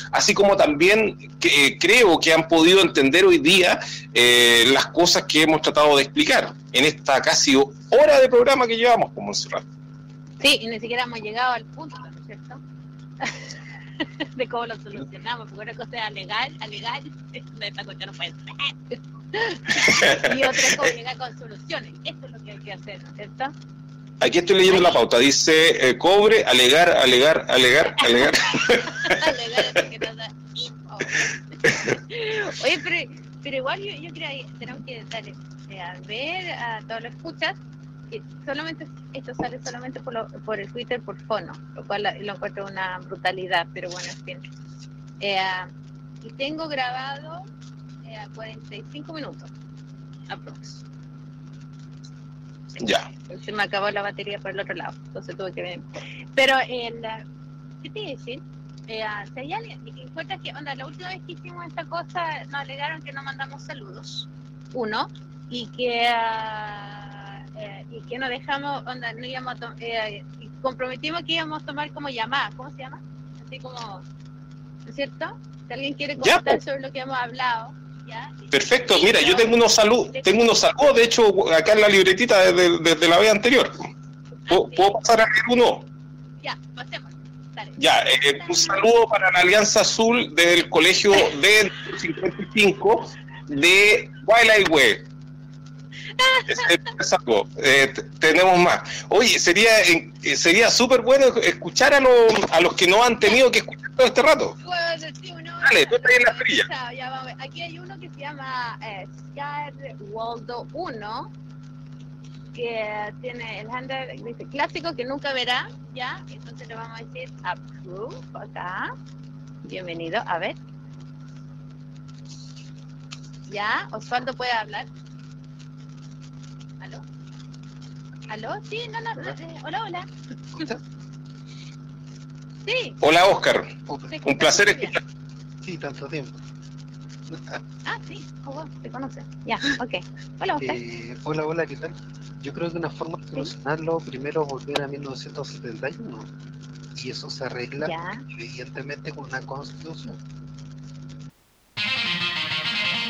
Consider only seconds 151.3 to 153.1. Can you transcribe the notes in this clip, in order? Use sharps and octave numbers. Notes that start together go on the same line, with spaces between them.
G#3
C4
A#3
F3
F3
D#3
D#3
A#3
G#3
F3
A#3